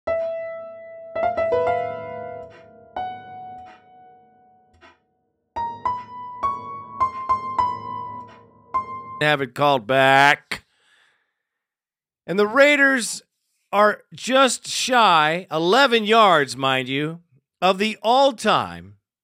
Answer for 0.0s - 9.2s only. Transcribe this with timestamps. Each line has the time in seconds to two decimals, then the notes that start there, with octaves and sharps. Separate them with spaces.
0.07 E5
1.16 E5
1.23 F5
1.37 E5
1.52 B4
1.67 F5
2.96 F#5
5.56 A#5
5.85 B5
6.43 C#6
7.00 C6
7.29 C6
7.58 B5
8.74 C6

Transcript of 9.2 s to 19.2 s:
have it called back. And the Raiders are just shy, 11 yards, mind you, of the all time